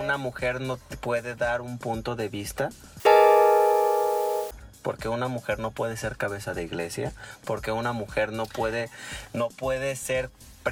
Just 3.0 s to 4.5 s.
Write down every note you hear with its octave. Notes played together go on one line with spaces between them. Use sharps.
G#4 A#4 B4 D#5 G#5 A5